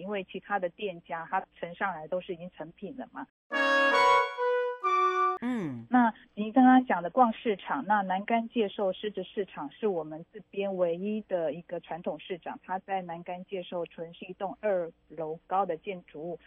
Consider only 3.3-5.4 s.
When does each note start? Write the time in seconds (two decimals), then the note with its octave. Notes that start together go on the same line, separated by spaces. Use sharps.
3.52 A#3 C#4 D#4 C#5
3.92 A#4 B4 C#5 F#5 B5 C#6
4.38 B4
4.84 F#4 D6